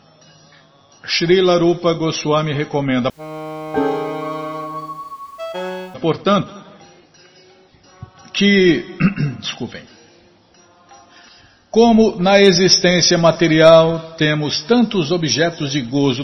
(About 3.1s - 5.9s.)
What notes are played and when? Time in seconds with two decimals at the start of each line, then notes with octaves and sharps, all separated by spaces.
3.19 D#3
3.74 C#4 G#4 A4 G5
4.20 C#6
5.39 E5
5.54 F#3 A5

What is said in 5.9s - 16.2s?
portanto, que. Desculpem. Como na existência material temos tantos objetos de gozo